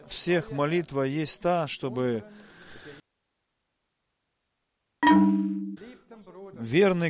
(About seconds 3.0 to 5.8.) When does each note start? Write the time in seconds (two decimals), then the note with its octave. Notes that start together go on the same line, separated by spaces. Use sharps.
5.03 D4
5.07 D#4
5.11 G3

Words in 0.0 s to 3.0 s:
всех молитва есть та, чтобы